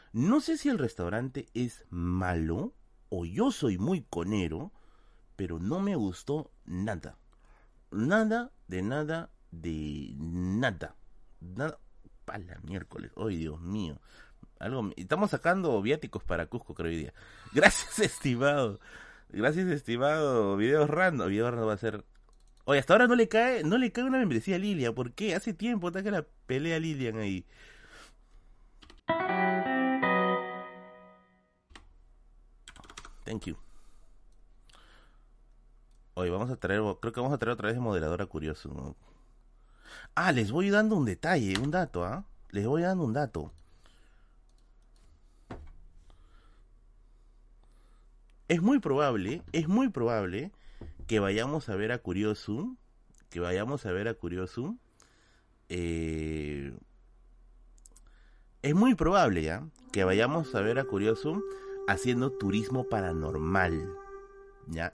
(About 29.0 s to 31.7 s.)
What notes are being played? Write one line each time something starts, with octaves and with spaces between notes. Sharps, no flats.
E4
F#4
F#3 E4 G4
C4
F#3 B4 D#5